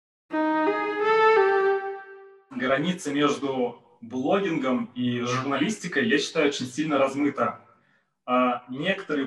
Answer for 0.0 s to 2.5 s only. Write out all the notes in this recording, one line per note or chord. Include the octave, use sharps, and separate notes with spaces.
D#4
G#4
A4
G4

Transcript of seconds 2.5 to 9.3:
граница между блогингом и журналистикой, я считаю, очень сильно размыта. А некоторые